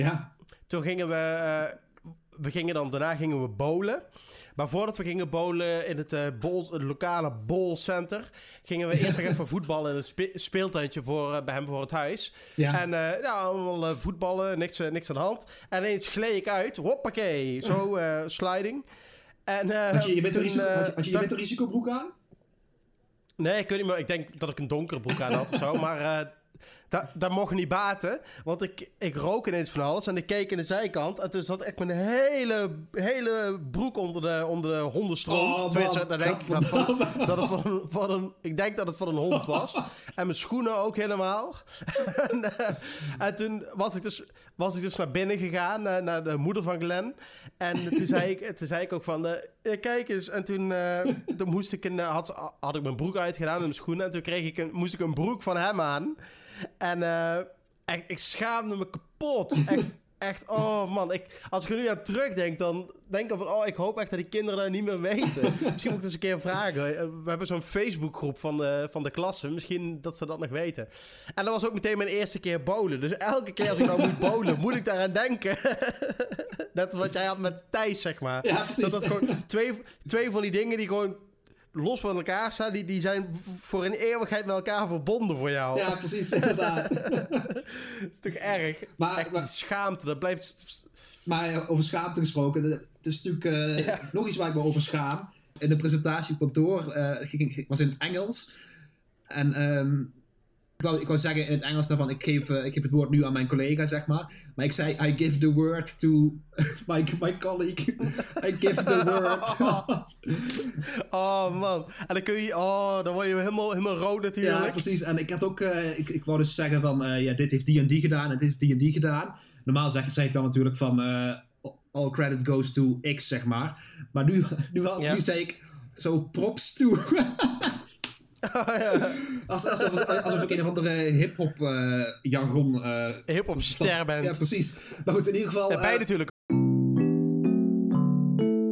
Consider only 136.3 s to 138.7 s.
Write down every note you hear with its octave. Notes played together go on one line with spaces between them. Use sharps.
C3 G3 C4 E4
E3 B3 D4 G4
F#3 A3 C4 F#4
D3 F#3 B3
A3 E4 A4